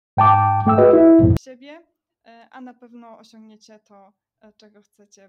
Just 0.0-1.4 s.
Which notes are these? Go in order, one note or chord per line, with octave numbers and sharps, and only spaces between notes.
G#2 G5 A5 D6
G#2 A3 G5 E6
F#4 G#4 B4 D#5
E4
C2 F2 G#2 B2